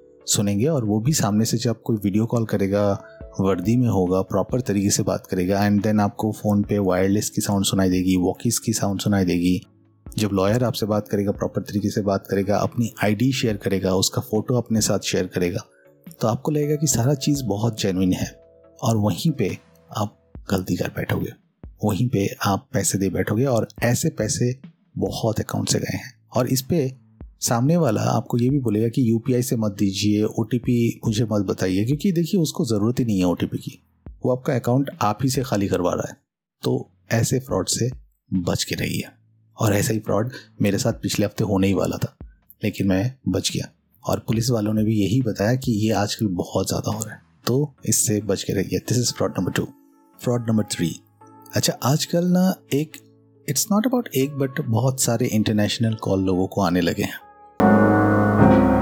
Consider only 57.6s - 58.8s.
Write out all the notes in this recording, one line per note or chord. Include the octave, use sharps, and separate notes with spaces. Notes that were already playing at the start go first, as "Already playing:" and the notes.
Already playing: G#1 G#2 F#3 A3 C#4
C#2 C#3 F#3 C4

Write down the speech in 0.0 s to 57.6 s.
सुनेंगे और वो भी सामने से जब कोई वीडियो कॉल करेगा, वर्दी में होगा प्रॉपर तरीके से बात करेगा एंड देन आपको फ़ोन पे वायरलेस की साउंड सुनाई देगी वॉकिस की साउंड सुनाई देगी। जब लॉयर आपसे बात करेगा प्रॉपर तरीके से बात करेगा, अपनी आईडी शेयर करेगा, उसका फ़ोटो अपने साथ शेयर करेगा तो आपको लगेगा कि सारा चीज़ बहुत जेनविन है और वहीं पे आप गलती कर बैठोगे। वहीं पे आप पैसे दे बैठोगे और ऐसे पैसे बहुत अकाउंट से गए हैं। और इस पर सामने वाला आपको ये भी बोलेगा कि यूपीआई से मत दीजिए ओटीपी मुझे मत बताइए, क्योंकि देखिए उसको ज़रूरत ही नहीं है ओटीपी की। वो आपका अकाउंट आप ही से खाली करवा रहा है। तो ऐसे फ्रॉड से बच के रहिए। और ऐसा ही फ्रॉड मेरे साथ पिछले हफ़्ते होने ही वाला था, लेकिन मैं बच गया। और पुलिस वालों ने भी यही बताया कि ये आजकल बहुत ज़्यादा हो रहा है। तो इससे बच के रहिए। This is fraud number two fraud number three अच्छा आजकल ना एक इट्स नॉट अबाउट एक बट बहुत सारे इंटरनेशनल कॉल लोगों को आने लगे हैं।